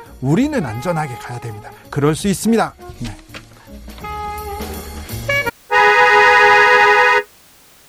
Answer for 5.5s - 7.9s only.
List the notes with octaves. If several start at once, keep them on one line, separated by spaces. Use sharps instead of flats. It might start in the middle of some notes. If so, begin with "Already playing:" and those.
G#4 B4 G#5 A#5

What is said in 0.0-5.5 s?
우리는 안전하게 가야 됩니다. 그럴 수 있습니다. 네.